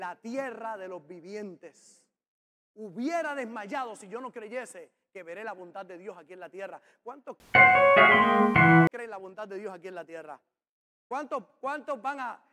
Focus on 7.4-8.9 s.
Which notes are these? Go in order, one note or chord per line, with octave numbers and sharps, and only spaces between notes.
C5 F#5
C#5
F#4 G#4 E5 F5
G#3 A#3 G5 C6
E3 E4 F#5 C6